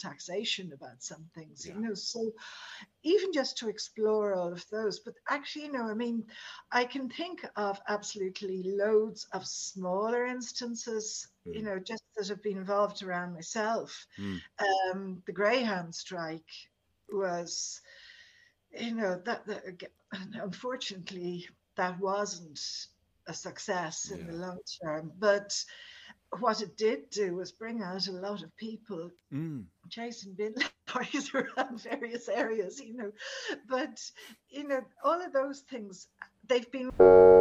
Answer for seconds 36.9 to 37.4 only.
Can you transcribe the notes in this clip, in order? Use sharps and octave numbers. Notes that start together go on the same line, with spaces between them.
F#2